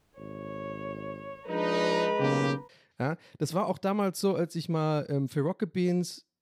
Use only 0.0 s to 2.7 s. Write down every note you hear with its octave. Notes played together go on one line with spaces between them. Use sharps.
G#1 C#5
F3 G#3 D4 D#4 B4 A#5
B1 C#3 A#3 G4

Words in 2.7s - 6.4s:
Ja, das war auch damals so, als ich mal ähm, für Rocket Beans